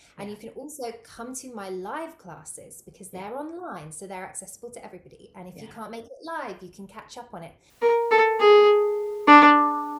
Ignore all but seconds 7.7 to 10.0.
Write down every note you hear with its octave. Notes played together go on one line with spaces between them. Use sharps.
A#4
A4
G#4
D4